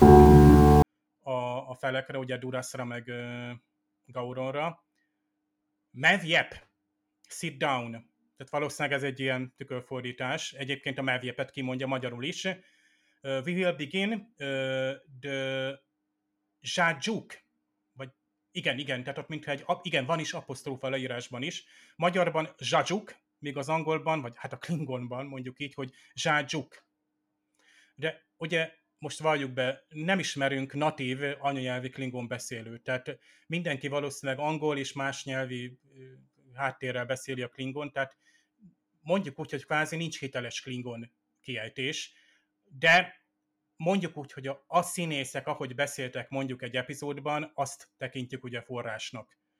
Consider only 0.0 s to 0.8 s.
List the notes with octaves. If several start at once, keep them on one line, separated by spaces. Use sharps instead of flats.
D2
D3
D3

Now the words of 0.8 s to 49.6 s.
a, a felekre, ugye Durasra meg uh, Gauronra, Mev sit down. Tehát valószínűleg ez egy ilyen tükörfordítás. Egyébként a Mev kimondja magyarul is. Uh, we will begin uh, the Jajuk igen, igen, tehát ott mintha egy, igen, van is apostrófa leírásban is. Magyarban zsajuk, még az angolban, vagy hát a klingonban mondjuk így, hogy zsájuk. De ugye most valljuk be, nem ismerünk natív anyanyelvi klingon beszélőt, tehát mindenki valószínűleg angol és más nyelvi háttérrel beszéli a klingon, tehát mondjuk úgy, hogy kvázi nincs hiteles klingon kiejtés, de mondjuk úgy, hogy a, a színészek, ahogy beszéltek mondjuk egy epizódban, azt tekintjük ugye forrásnak.